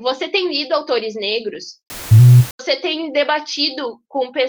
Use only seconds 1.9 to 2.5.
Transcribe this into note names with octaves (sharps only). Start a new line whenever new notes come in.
A2
B2